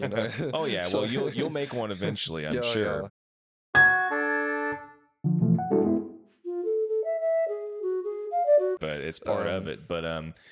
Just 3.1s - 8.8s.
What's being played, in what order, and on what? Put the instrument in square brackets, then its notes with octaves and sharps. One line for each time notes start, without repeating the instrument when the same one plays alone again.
[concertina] F#4 [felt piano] G#6
[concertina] D4 A4
[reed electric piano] D3 F3
B2 E3 F3 A3
F#5
G3 G#3 D4 E4 F#4 A4
G#3 B3 E4
[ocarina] F4
A4
A4
E5
E5
G#4
F#4
G#4
F5
D5
F#4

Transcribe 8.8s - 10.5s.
but it's part um, of it. But um,